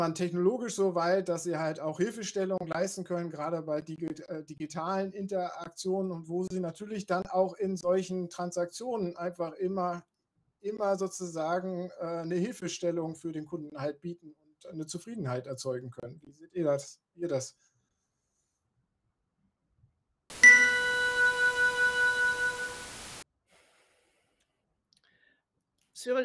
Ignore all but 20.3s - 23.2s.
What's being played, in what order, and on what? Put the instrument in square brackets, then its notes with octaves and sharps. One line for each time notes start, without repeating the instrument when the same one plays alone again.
[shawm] B4 [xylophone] B6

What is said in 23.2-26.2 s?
Cyril,